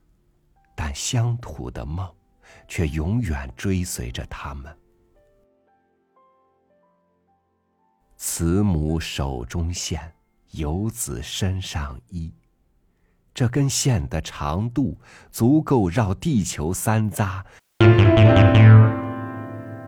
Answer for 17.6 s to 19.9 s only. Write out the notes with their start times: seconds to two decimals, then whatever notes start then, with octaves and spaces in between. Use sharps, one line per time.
17.80 A2 F4
17.98 G2
18.05 E4
18.17 A2
18.25 D4
18.29 C4
18.36 G2
18.54 A2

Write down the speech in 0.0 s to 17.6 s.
但乡土的梦，却永远追随着他们。慈母手中线，游子身上衣。这根线的长度，足够绕地球三匝，